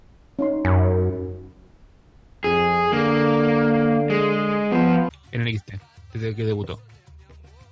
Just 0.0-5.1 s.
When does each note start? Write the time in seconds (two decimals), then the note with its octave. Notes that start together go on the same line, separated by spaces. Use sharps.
0.39 C#4 D#4 C6
0.65 F#2 G#5 B5
2.44 F2 G#4
2.93 D3 A#3
4.10 G#3
4.72 F3 B3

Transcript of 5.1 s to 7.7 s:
en NXT desde que debutó?